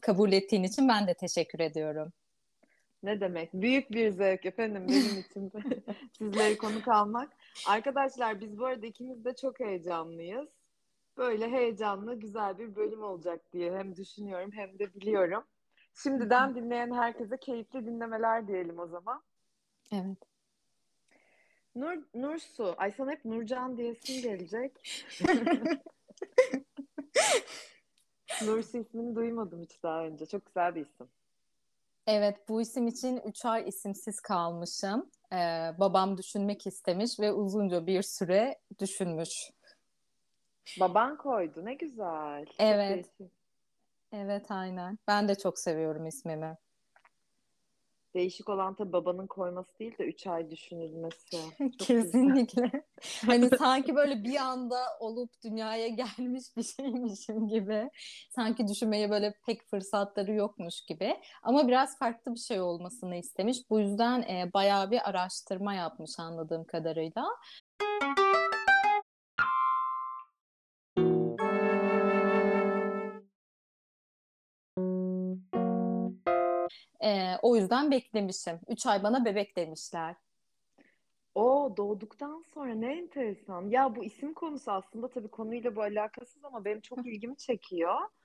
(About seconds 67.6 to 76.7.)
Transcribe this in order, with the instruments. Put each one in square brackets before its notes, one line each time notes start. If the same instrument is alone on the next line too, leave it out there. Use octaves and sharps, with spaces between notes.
[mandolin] G#4
C#4
G4
E5
A5
G5
G#4
[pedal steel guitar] C6 D6 E6 F6
[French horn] A#2 [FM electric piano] E3 A#3 F#4
[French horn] G3 [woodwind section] G#3 B3 A4 [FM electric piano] A5 C#6 G#6
[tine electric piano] F#3
F#3 A#3 F#4
F4 C5 E5 F5 D#6